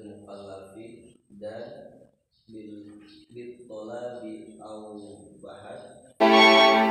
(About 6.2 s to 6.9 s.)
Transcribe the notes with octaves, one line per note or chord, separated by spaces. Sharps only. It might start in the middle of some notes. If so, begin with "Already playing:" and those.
Already playing: A3 C#4 E4 G4
C#6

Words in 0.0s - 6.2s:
mukallafi dan bil bil talabi au bahad